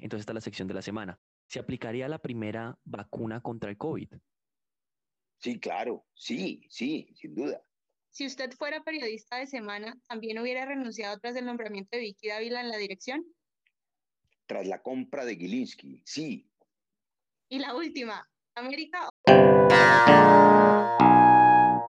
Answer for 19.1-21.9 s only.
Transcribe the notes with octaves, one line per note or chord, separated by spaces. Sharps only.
G1 C3 B4 G5
A#2
A#1 D3 G#3
B1 G#5